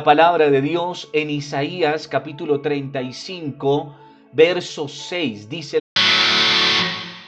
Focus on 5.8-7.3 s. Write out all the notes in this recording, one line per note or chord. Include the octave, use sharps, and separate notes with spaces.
A2 F#3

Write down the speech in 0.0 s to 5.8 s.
palabra de Dios en Isaías capítulo 35, verso 6. Dice